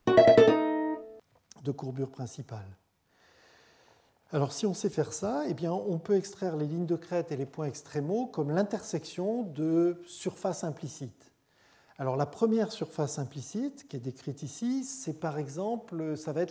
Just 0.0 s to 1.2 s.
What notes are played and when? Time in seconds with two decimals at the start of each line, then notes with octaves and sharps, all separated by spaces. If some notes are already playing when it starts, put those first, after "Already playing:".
0.07 F#4
0.17 E5
0.27 E5
0.37 A4
0.47 D#4